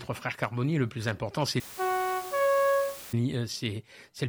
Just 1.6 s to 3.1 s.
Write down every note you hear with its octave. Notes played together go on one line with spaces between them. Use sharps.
F#4
C#5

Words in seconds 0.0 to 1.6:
trois frères Carboni, le plus important, c'est